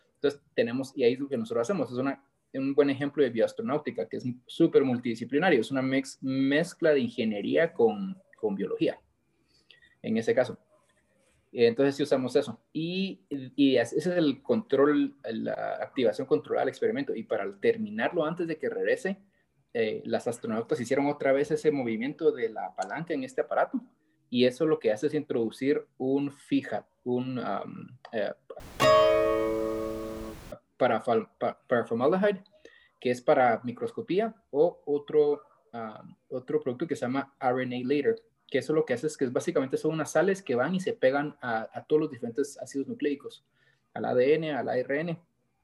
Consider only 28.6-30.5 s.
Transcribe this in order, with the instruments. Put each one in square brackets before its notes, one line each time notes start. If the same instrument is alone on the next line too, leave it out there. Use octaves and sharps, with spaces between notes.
[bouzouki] A2 C#5 D#5